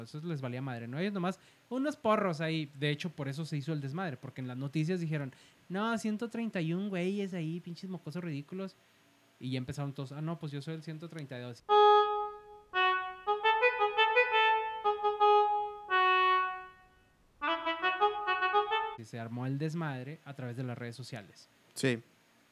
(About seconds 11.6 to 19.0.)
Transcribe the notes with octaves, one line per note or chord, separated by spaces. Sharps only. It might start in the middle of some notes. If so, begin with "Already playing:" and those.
G#4
F#4
G#4
A4
B4
G#4
A4
B4
A4
G#4
G#4
G#4
F#4
D4
E4
E4
F#4
G#4
F#4
F#4
G#4
A4